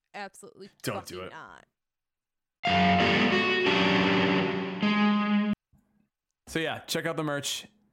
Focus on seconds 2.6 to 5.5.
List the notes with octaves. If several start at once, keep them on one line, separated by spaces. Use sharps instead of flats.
F#2 G#3 F5
G#3 B3 F4 G4 A4 D5
F#4
F#3 C#4 D4 G4
G#3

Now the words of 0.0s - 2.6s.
Absolutely Don't do it. not.